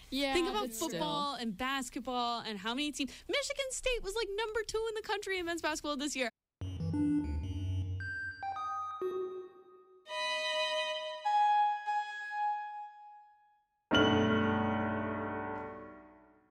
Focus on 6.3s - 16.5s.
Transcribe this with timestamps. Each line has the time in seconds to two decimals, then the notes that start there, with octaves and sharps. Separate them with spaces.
6.61 F#2
6.80 E3
6.94 D4
7.24 D2
7.43 F#2
8.00 G6
8.43 G5
8.56 D#6
9.02 F#4
10.08 D#5 B5
11.25 G#5
11.87 G#5
13.91 B1 G2 A3 F6 F#7